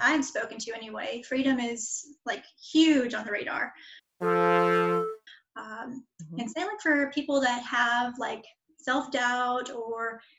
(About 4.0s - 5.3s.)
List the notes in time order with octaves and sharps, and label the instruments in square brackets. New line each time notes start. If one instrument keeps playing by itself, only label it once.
[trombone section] F3 [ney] A4